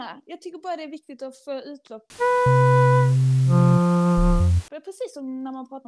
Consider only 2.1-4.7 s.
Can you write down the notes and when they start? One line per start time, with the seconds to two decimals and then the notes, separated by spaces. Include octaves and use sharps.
2.21 B4
2.46 C3
3.46 F3
4.17 D1
4.40 F2